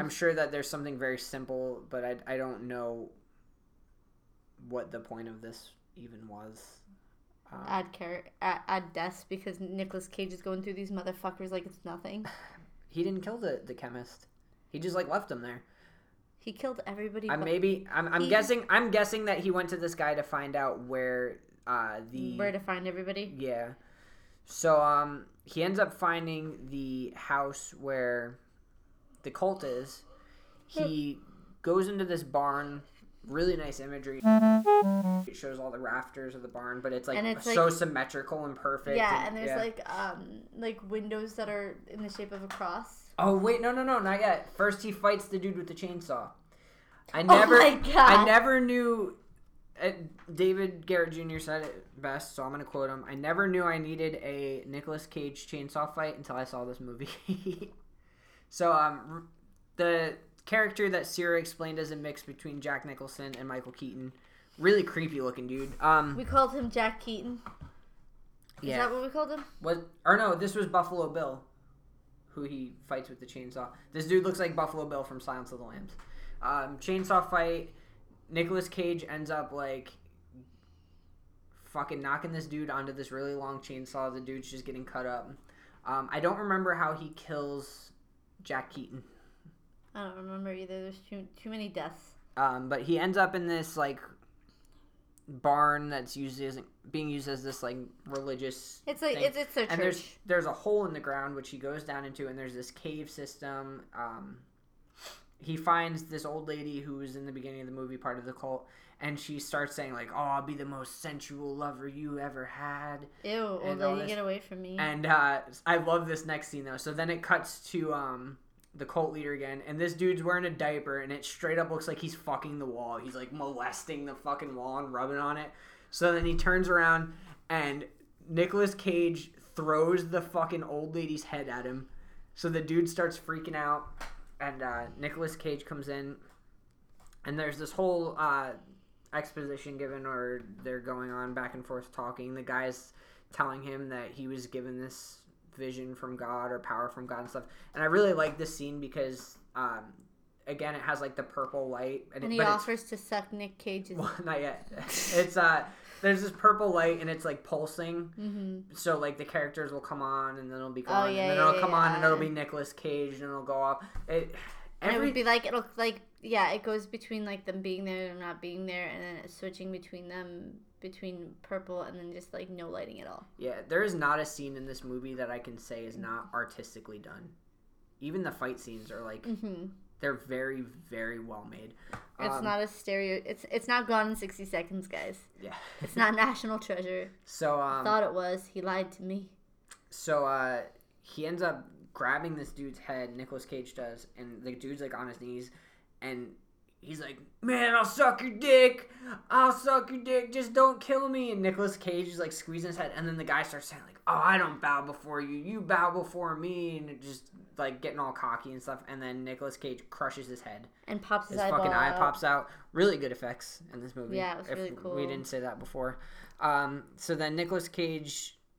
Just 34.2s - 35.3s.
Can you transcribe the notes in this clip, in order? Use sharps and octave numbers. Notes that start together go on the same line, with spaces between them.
A3
A3
G#4
G3
F#3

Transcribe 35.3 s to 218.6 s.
It shows all the rafters of the barn, but it's like And it's so like- symmetrical and perfect. Yeah, and there's like um like windows that are in the shape of a cross. Oh wait, no, no, no, not yet. First, he fights the dude with the chainsaw. I never, Oh my God. I never knew. Uh, David Garrett Jr. said it best, so I'm gonna quote him. I never knew I needed a Nicolas Cage chainsaw fight until I saw this movie. so, um, the character that Sierra explained as a mix between Jack Nicholson and Michael Keaton, really creepy looking dude. Um, We called him Jack Keaton. Is yeah, that what we called him? was or no, this was Buffalo Bill, who he fights with the chainsaw. This dude looks like Buffalo Bill from Silence of the Lambs. Um, chainsaw fight. Nicolas Cage ends up like fucking knocking this dude onto this really long chainsaw. The dude's just getting cut up. Um, I don't remember how he kills Jack Keaton. I don't remember either. There's too too many deaths. Um, but he ends up in this like barn that's used as being used as this like religious. It's like thing. it's it's their and there's there's a hole in the ground which he goes down into, and there's this cave system. Um, he finds this old lady who was in the beginning of the movie part of the cult, and she starts saying like, "Oh, I'll be the most sensual lover you ever had." Ew, old lady, get away from me. And uh, I love this next scene though. So then it cuts to um, the cult leader again, and this dude's wearing a diaper, and it straight up looks like he's fucking the wall. He's like molesting the fucking wall and rubbing on it. So then he turns around, and Nicolas Cage throws the fucking old lady's head at him. So the dude starts freaking out, and uh, Nicolas Cage comes in, and there's this whole uh, exposition given, or they're going on back and forth talking. The guy's telling him that he was given this vision from God or power from God and stuff. And I really like this scene because, um, again, it has like the purple light, and, and it, he offers to suck Nick Cage's. not yet. It's uh, there's this purple light and it's like pulsing. So like the characters will come on and then it'll be gone, Mm-hmm. Oh, yeah, and then yeah, it'll come on and it'll be Nicolas Cage and it'll go off. It and it would be like it'll like yeah, it goes between like them being there and not being there, and then it's switching between them between purple and then just like no lighting at all. yeah, there is not a scene in this movie that I can say is not artistically done. Even the fight scenes are like they're very very well made. Mm-hmm. It's Um, not a stereo. It's it's not gone in sixty seconds, guys. yeah. It's not National Treasure. So um, Thought it was. He lied to me. So uh, he ends up grabbing this dude's head. Nicolas Cage does, and the dude's like on his knees, and he's like, "Man, I'll suck your dick. I'll suck your dick. Just don't kill me." And Nicolas Cage is like squeezing his head, and then the guy starts saying like, "Oh, I don't bow before you. You bow before me," and just like getting all cocky and stuff. And then Nicolas Cage crushes his head. And pops his, His fucking eye out. pops out. Really good effects in this movie. Yeah, it was if really cool. We didn't say that before. Um, so then Nicolas Cage